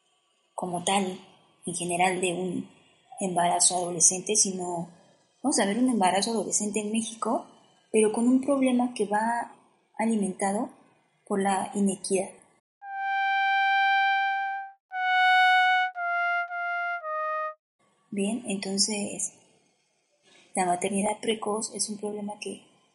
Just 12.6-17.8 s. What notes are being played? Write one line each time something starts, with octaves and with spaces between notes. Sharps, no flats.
G5
F#5
F5
F5
D#5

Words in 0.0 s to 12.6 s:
como tal en general de un embarazo adolescente, sino vamos a ver un embarazo adolescente en México, pero con un problema que va alimentado por la inequidad.